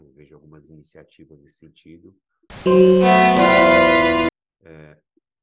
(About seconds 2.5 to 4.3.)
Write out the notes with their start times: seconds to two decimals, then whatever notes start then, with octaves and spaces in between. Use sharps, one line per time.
2.66 F#3 C5
3.01 A3 B3
3.36 E2 F4 B4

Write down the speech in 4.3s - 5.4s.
é,